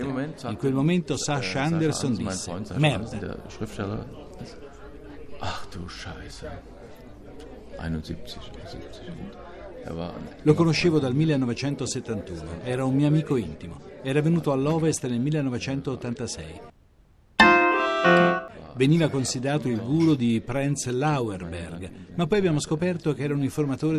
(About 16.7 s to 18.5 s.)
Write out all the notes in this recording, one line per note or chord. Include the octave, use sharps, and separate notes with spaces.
D#4 F4 C5 A5
G4 E5
F3 F#4